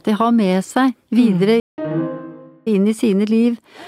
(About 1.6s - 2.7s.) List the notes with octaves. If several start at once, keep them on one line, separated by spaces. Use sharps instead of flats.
D#4
D#3
E3
C4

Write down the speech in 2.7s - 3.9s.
inn i sine liv.